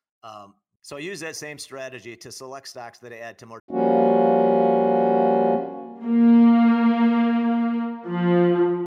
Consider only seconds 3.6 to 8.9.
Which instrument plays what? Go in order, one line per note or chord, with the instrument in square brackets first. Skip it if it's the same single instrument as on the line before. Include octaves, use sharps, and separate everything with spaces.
[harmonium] F3 G3 A#3 C#4 F#4
[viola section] A#3
F3